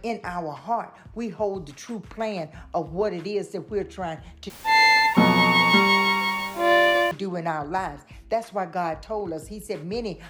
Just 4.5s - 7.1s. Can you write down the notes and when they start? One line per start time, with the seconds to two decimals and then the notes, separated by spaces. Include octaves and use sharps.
4.66 A5 C7
5.17 F2 B2 F#3 A#5 C#6
5.73 G3
6.57 F4 D5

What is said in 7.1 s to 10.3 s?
do in our lives. That's why god told us he said many